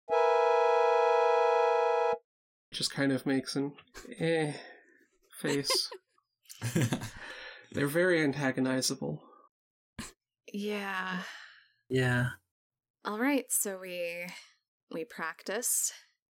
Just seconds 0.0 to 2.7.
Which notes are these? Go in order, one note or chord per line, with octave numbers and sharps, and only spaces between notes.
A#4 B4 E5 G#5